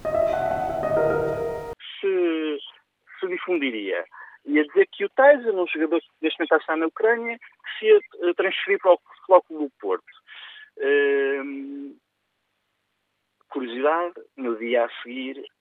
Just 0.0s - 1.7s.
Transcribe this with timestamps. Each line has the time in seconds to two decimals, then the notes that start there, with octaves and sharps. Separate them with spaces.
0.05 D#5
0.15 E5
0.33 F#5
0.51 F#5
0.69 E5
0.83 D#5
0.97 A#4
1.10 A#4